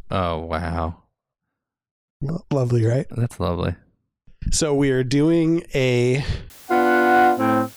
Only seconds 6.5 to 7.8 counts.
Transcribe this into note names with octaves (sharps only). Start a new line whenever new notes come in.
B3 D4 F4 F#5
A2 C4